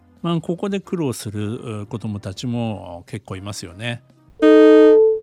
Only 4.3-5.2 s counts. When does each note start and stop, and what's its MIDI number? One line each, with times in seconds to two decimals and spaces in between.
4.42 4.93 63
4.42 5.17 69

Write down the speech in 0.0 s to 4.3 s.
まあ、ここで苦労する子どもたちも結構いますよね。